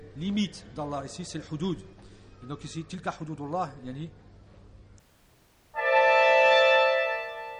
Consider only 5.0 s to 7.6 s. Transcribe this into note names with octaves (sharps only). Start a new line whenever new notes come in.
A#4 C5 D5 E5 A5